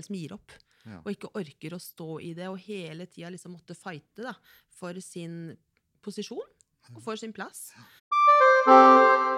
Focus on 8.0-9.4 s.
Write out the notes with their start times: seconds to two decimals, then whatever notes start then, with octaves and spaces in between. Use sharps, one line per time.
8.12 D6
8.28 D5
8.40 C5
8.67 C4 G4 A4
8.95 C5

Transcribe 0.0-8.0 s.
som gir opp, Ja. og ikke orker å stå i det, og hele tida liksom måtte fighte da, for sin posisjon og for sin plass.